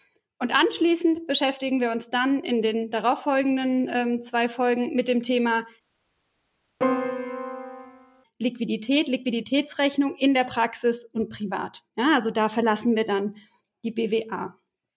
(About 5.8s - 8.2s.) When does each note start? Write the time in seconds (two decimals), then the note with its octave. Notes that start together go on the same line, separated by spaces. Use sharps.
6.81 B3 C4 C5 C6